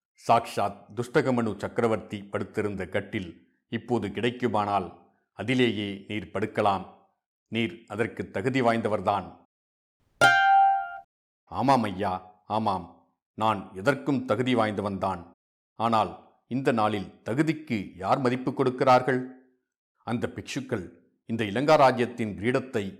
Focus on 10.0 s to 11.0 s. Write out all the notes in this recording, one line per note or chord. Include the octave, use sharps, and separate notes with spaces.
F5 G5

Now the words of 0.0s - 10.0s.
சாக்ஷாத் துஷ்டகமனு சக்கரவர்த்தி படுத்திருந்த கட்டில் இப்போது கிடைக்குமானால் அதிலேயே நீர் படுக்கலாம். நீர் அதற்கு தகுதி வாய்ந்தவர்தான்.